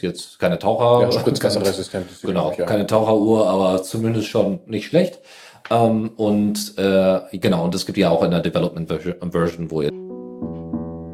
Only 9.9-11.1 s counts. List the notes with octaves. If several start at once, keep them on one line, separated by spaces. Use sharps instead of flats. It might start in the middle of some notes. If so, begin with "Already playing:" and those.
Already playing: F#3
B3
E2
E2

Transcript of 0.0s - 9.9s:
Jetzt keine Taucher. Ja, spritzwasserresistent ist Genau, ja. keine Taucheruhr, aber zumindest schon nicht schlecht. Ähm, und äh, genau, und es gibt ja auch in der Development Version, wo ihr